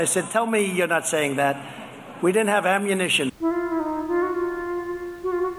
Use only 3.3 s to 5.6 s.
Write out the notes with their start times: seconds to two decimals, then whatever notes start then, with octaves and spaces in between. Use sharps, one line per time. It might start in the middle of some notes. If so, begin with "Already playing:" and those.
3.41 E4
3.51 F4
3.70 E4
3.80 D#4
4.08 F4
4.22 F#4
4.34 F4
5.23 F#4
5.32 F4
5.42 F#4